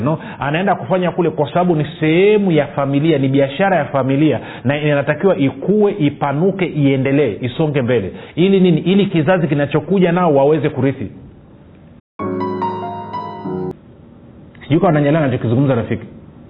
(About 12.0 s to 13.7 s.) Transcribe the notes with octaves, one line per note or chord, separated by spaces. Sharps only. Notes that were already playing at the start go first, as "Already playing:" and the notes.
G#2 F#3 C#4 C#6
B5
A#5
F5
B5
F#2 D#3 F#3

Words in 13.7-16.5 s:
Sijui kawa nanyelea nachokizungumza rafiki